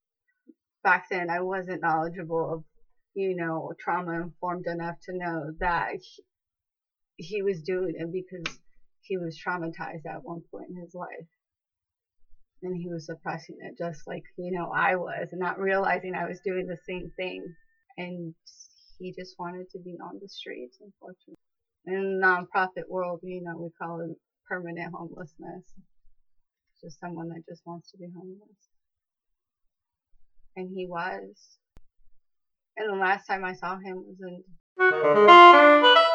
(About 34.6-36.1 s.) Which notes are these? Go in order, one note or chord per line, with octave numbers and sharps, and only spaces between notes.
F#4
D#3
D3
G#3
F4
D4
B4
E5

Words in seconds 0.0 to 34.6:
back then I wasn't knowledgeable of, you know, trauma informed enough to know that he, he was doing it because he was traumatized at one point in his life. And he was suppressing it just like, you know, I was and not realizing I was doing the same thing. And he just wanted to be on the streets, unfortunately. In the nonprofit world, you know, we call it permanent homelessness. It's Just someone that just wants to be homeless. And he was. And the last time I saw him was in